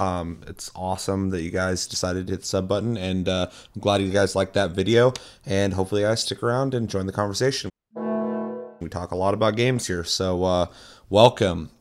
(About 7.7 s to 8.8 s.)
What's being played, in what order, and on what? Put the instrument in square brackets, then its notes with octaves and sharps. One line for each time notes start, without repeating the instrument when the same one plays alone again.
[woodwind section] B2 D#3 E3 A3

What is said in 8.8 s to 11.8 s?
We talk a lot about games here, so uh, welcome.